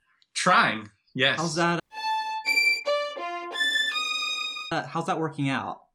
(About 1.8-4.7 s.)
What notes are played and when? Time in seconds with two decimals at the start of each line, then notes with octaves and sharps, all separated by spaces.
1.96 A5
2.45 D7
2.87 D5
3.18 F4
3.53 A6
3.93 D#6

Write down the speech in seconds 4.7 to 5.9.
Uh, how's that working out?